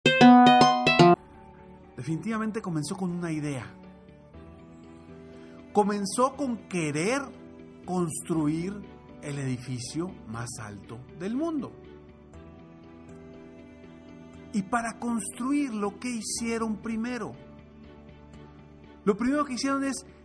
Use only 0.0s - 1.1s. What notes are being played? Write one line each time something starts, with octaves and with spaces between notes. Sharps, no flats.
C5
B3
D#5
C6
E5
F3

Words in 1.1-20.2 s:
definitivamente comenzó con una idea. Comenzó con querer construir el edificio más alto del mundo. Y para construir lo que hicieron primero, lo primero que hicieron es